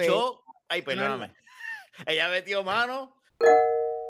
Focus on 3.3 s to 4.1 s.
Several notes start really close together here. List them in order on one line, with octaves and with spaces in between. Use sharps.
A#4 D#5 F#5